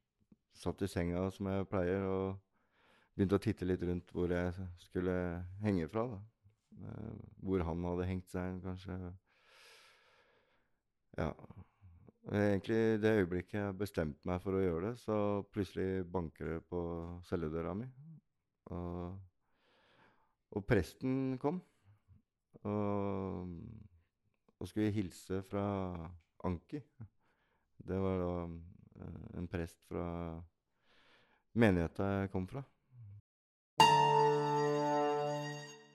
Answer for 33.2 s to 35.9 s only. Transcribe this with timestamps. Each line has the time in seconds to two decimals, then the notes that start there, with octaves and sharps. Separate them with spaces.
33.80 D3 A3 A5 A#5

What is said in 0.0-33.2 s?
satt i senga som jeg pleier, og begynte å titte litt rundt hvor jeg skulle henge fra. da. Eh, hvor han hadde hengt seg, kanskje. Ja. Egentlig det øyeblikket jeg bestemte meg for å gjøre det, så plutselig banker det på celledøra mi. Og, og presten kom. Og, og skulle hilse fra Anki. Det var da eh, en prest fra menigheta jeg kom fra.